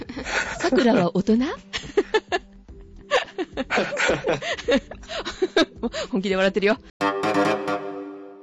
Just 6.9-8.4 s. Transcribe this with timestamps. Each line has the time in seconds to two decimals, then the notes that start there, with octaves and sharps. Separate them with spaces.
7.01 G2
7.23 G#2
7.34 G2
7.45 G#2
7.68 G2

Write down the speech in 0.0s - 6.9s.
桜は大人？本気で笑ってるよ。